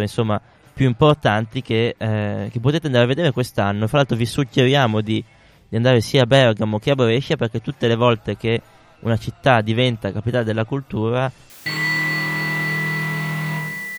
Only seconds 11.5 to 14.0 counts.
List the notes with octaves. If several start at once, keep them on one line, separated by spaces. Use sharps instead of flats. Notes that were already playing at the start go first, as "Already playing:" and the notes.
D#3 G3 B6